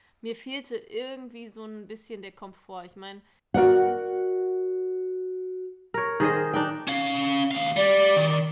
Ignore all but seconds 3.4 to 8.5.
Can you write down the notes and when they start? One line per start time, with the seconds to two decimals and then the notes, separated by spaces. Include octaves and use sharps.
3.54 F#4 A#4 D5 F#5
5.94 A#4 C#5
6.20 D#3 G#4 C5 D#5
6.54 D4 D#4 G5
6.88 C#4 F5
7.51 D#2 F5
7.76 G3 D5
8.17 D#3